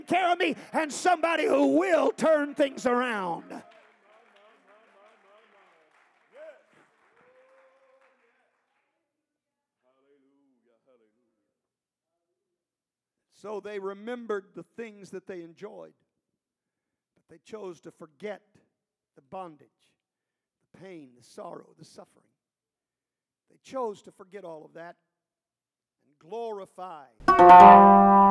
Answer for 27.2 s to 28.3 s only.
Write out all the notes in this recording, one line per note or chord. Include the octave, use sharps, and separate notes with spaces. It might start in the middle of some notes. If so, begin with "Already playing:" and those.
F#4
F3
F3
G3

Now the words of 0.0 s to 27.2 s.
care of me, and somebody who will turn things around. So they remembered the things that they enjoyed, but they chose to forget the bondage the pain, the sorrow, the suffering. They chose to forget all of that and glorify